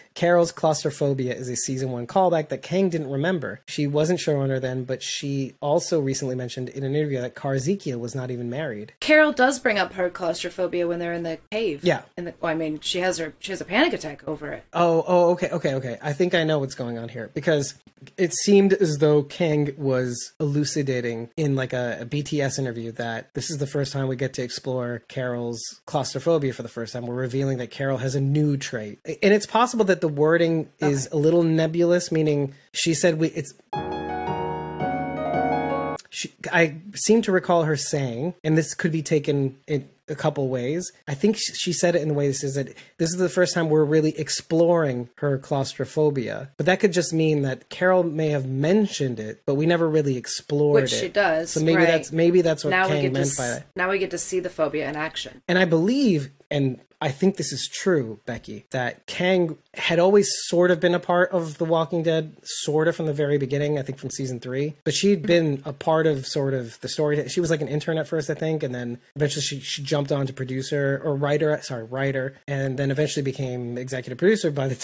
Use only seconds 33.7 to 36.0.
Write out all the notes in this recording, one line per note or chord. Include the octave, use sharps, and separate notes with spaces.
D#2 D#3 F#3 G#5
G#5
F#5
D#2 D#3 F#3 A#5
F2 D#3 A#3 C#4 F#5
D#5
F5
F2 D#3 A#3 C#4 F#5
G#5
C#5